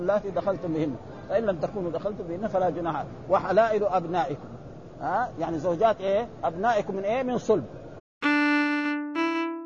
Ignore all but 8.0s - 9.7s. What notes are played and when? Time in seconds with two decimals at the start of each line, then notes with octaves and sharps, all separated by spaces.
8.23 D4
9.16 E4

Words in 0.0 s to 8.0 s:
اللاتي دخلتم بهن. فإن لم تكونوا دخلتم بهن فلا جناح وحلائل أبنائكم. ها؟ يعني زوجات إيه؟ أبنائكم من إيه؟ من صلب.